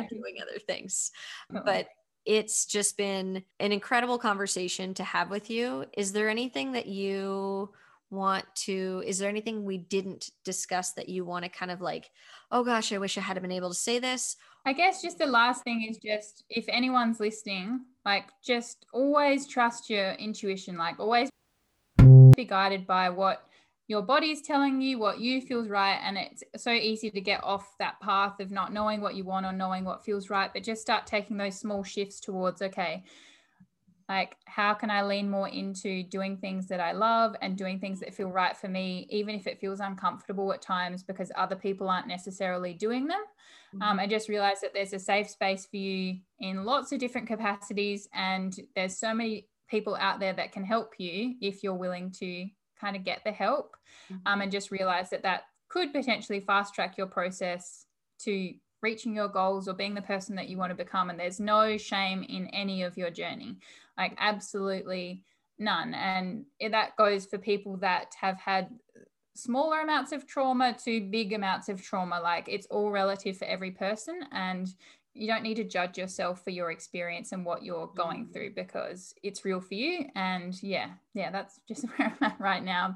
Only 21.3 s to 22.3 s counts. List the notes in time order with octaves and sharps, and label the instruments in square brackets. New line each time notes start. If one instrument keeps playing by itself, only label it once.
[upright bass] C3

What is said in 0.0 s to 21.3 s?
of doing other things. But it's just been an incredible conversation to have with you. Is there anything that you want to is there anything we didn't discuss that you want to kind of like oh gosh i wish i had been able to say this i guess just the last thing is just if anyone's listening like just always trust your intuition like always